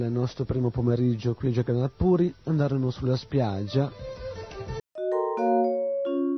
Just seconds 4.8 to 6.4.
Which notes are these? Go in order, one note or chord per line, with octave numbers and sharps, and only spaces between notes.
F#4 D#5
A4 A#4 G5 A#5 C6
A#3 F#4 A#4 C#5 F5
C#5
C#4 F4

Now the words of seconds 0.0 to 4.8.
nostro primo pomeriggio qui a Jagannath Puri, andarono sulla spiaggia